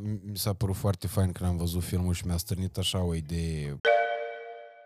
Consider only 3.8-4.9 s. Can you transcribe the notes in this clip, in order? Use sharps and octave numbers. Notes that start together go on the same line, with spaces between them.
A#4 D5 F5